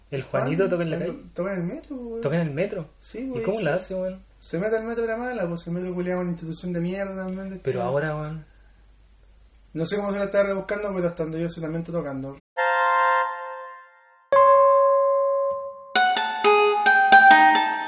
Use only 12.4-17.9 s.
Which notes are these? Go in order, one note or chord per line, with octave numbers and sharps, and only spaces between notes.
C5 F5 A5 A#5 C6
C#5 C6
F#5
A5
G#4
G5
G5
D#4
A5